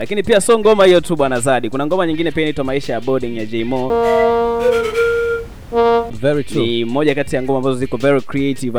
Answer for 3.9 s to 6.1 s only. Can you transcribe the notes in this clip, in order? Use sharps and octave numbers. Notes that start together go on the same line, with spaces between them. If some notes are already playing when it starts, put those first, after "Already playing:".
Already playing: A#3
E5
B4
A#4
A4
A#4
A#3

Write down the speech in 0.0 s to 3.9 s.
Lakini pia sio ngoma hiyo tu, bwana Zadi, kuna ngoma nyingine pia inaitwa maisha ya boarding ya Jmo.